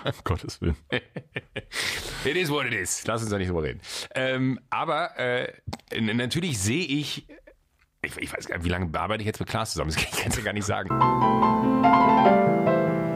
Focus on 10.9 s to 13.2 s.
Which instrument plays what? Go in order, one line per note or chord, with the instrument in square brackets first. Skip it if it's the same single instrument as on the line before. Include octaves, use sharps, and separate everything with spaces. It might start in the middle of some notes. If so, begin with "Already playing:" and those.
Already playing: [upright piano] C2 A3 C6 E6
B2 A5 C6
A3 G5 B5
A3 A5 C6
C4
C4 F5 A5
C6
B5
A3 A5
G5
G3 D5 F5
E3
E3 C5 E5
E3